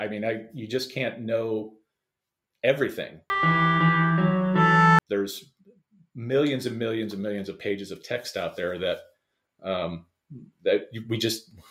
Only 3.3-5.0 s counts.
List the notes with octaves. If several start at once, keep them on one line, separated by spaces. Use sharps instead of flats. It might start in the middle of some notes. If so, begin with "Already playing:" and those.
Already playing: G4
E3
E3
F#3
E3 A4